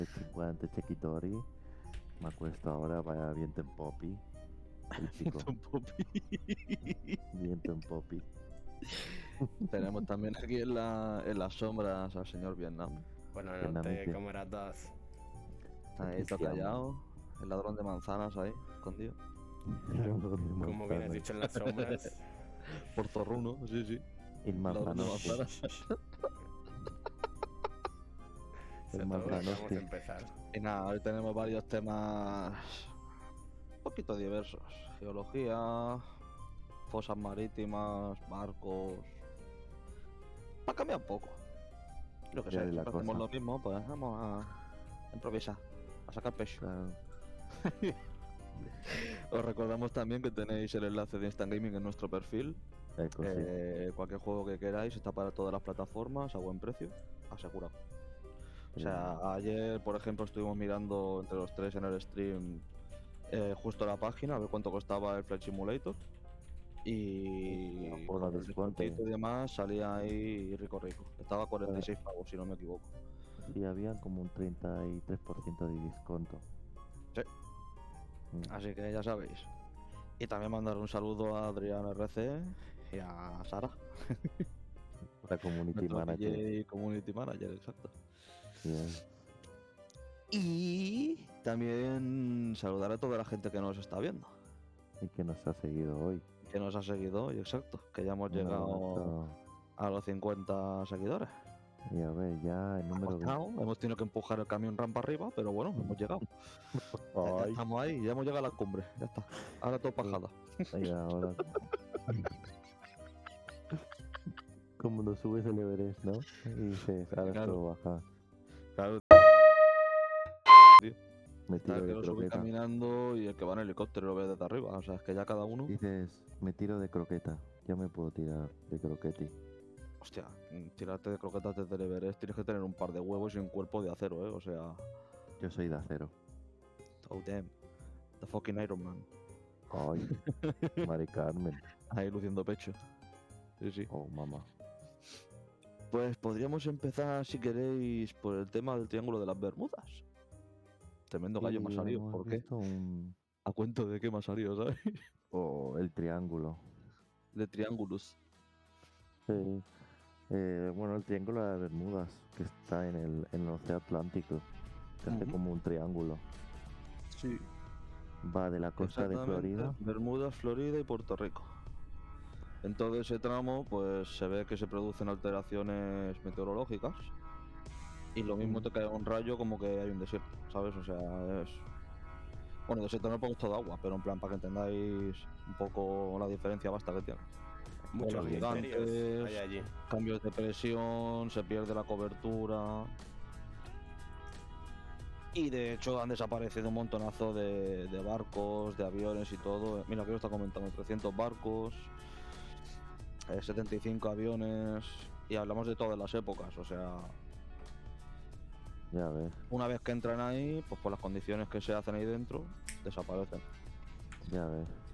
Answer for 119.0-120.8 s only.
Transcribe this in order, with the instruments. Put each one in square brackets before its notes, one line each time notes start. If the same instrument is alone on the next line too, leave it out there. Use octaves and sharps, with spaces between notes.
[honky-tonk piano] D#5
[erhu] C6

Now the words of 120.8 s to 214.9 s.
tío. Me tiro de croqueta. caminando y el que va en helicóptero lo ve desde arriba. O sea, es que ya cada uno. Dices, me tiro de croqueta. Ya me puedo tirar de croqueti. Hostia, tirarte de croquetas desde el Everest tienes que tener un par de huevos y un cuerpo de acero, ¿eh? O sea, Yo soy de acero. oh damn. The fucking Iron Man. Ay, Mari Carmen. Ahí luciendo pecho. Sí, sí. Oh, mamá. Pues podríamos empezar, si queréis, por el tema del Triángulo de las Bermudas. Tremendo gallo Sí, salido. ¿Por qué? un... A cuento de qué ha salido, ¿sabes? Oh, el triángulo. De triángulos. Sí. Eh, bueno, el triángulo de las Bermudas, que está en el, en el Océano Atlántico, que hace como un triángulo. Sí. Va de la costa de Florida. Bermudas, Florida y Puerto Rico. En todo ese tramo, pues se ve que se producen alteraciones meteorológicas. Y lo mismo Mm. te cae un rayo como que hay un desierto, ¿sabes? O sea, es. Bueno, desierto no he puesto de agua, pero en plan para que entendáis un poco la diferencia basta que tiene. Muchos gigantes. hay allí. Cambios de presión, se pierde la cobertura. Y de hecho han desaparecido un montonazo de, de barcos, de aviones y todo. Mira, que lo está comentando, 300 barcos, eh, 75 aviones, y hablamos de todas las épocas. O sea, Ya ves, una vez que entran ahí, pues por las condiciones que se hacen ahí dentro, desaparecen. ya ves.